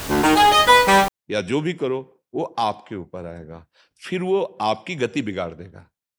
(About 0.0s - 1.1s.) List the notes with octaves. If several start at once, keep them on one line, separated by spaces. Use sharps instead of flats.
D2
D#3
G#4
D#5
B4
G3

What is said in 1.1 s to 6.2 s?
या जो भी करो, वो आपके ऊपर आएगा। फिर वो आपकी गति बिगाड़ देगा।